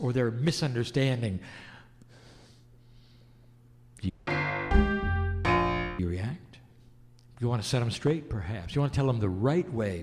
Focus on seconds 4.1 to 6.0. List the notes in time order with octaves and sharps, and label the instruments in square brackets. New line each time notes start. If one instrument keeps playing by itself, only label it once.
[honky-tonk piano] G1 C7
[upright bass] G#3 A3 [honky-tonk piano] G4
[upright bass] F1
[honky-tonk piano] A#1 D#7